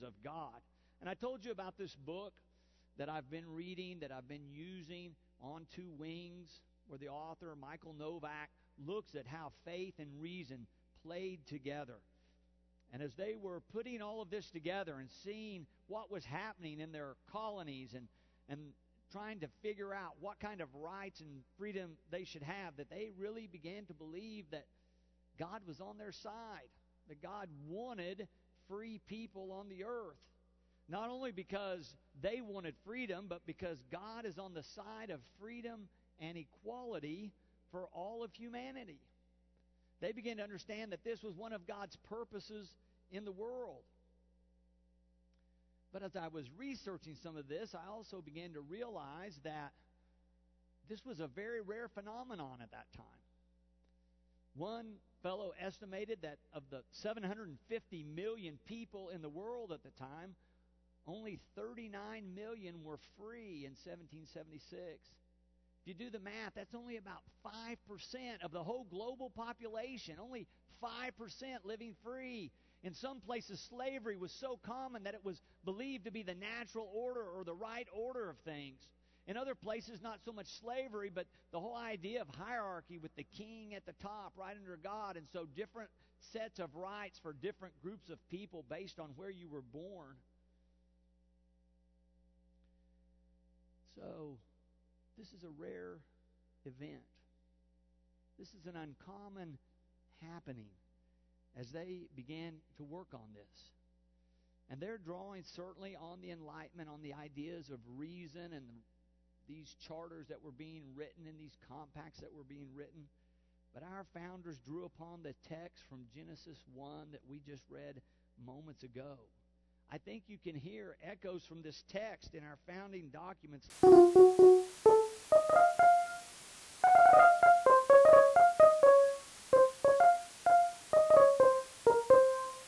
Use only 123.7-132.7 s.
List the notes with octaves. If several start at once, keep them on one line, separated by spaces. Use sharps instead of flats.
F#4
F4
F#4
F#4
A4
D#5
D#5
F5
F5
F#5
F5
F#5
D#5
F5
F5
C5
C#5
D#5
C#5
F5
D#5
C#5
C5
C#5
F5
F5
D#5
D#5
C#5
C5
A#4
C5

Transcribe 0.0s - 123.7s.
of God. And I told you about this book that I've been reading, that I've been using on two wings where the author, Michael Novak, looks at how faith and reason played together. And as they were putting all of this together and seeing what was happening in their colonies and, and trying to figure out what kind of rights and freedom they should have, that they really began to believe that God was on their side, that God wanted free people on the earth. Not only because they wanted freedom, but because God is on the side of freedom and equality for all of humanity. They began to understand that this was one of God's purposes in the world. But as I was researching some of this, I also began to realize that this was a very rare phenomenon at that time. One fellow estimated that of the 750 million people in the world at the time, only 39 million were free in 1776 If you do the math, that's only about 5% of the whole global population. Only 5% living free. In some places, slavery was so common that it was believed to be the natural order or the right order of things. In other places, not so much slavery, but the whole idea of hierarchy with the king at the top, right under God, and so different sets of rights for different groups of people based on where you were born. So, this is a rare event. This is an uncommon happening as they began to work on this. And they're drawing certainly on the Enlightenment, on the ideas of reason and the, these charters that were being written and these compacts that were being written. But our founders drew upon the text from Genesis 1 that we just read moments ago. I think you can hear echoes from this text in our founding documents.